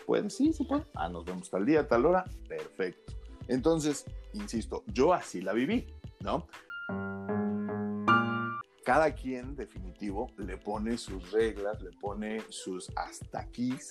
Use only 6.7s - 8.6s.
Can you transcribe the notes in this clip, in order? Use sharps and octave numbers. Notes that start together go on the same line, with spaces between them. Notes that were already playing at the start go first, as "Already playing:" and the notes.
Already playing: F6
G2
G#2
G#2
A#2 D6 F6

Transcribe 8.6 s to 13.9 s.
Cada quien, definitivo, le pone sus reglas, le pone sus hasta aquí